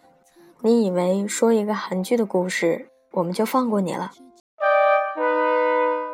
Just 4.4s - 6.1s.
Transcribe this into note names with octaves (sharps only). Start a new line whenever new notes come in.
D5 D#5 G5
D#4 B4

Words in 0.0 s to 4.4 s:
你以为说一个韩剧的故事，我们就放过你了？”